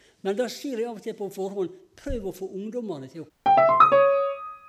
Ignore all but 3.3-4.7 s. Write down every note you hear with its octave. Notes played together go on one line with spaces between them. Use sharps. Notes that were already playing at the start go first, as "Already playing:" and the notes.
G5
E5
C6
D#6
C#5